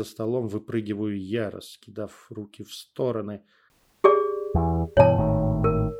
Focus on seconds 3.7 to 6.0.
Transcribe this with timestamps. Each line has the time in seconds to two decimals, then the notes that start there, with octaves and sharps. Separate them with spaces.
4.04 G4 G#4 D5
4.55 E2 E3
4.97 G2 B2 E3 C#5 A5
5.17 G#1 A2 D#3
5.64 A#4